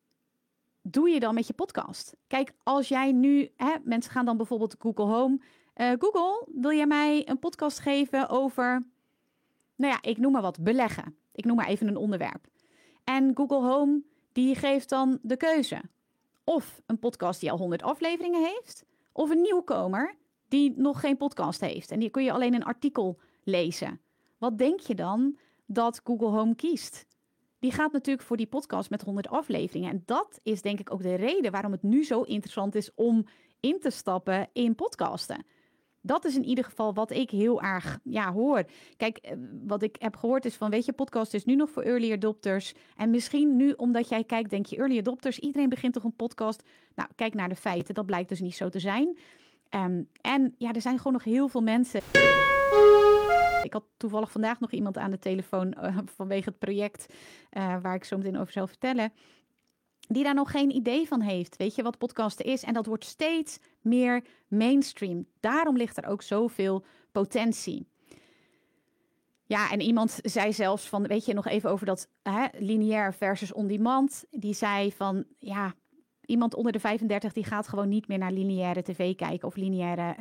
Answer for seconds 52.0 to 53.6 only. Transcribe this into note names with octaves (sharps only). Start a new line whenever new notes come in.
C#5
G#4
F5